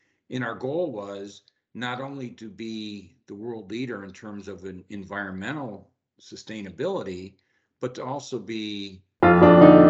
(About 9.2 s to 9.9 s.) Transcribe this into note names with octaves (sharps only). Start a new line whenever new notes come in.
F2 F4
F2 D4
D3 D#4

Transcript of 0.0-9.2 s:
and our goal was not only to be the world leader in terms of an environmental sustainability, but to also be